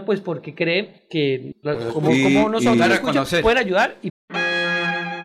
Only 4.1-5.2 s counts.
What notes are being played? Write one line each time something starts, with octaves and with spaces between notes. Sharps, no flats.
F3 G#5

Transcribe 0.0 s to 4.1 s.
pues porque cree que la- como, Y- como nosotros y- lo escuchan, pueden ayudar y